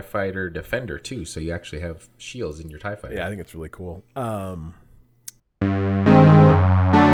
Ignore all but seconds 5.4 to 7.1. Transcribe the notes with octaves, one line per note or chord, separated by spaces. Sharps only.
G2
D#3 G#3 C4
F#2
D3 F#3 A3 D4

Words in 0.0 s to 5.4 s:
Fighter Defender too, so you actually have shields in your Tie Fighter. Yeah, I think it's really cool. Um,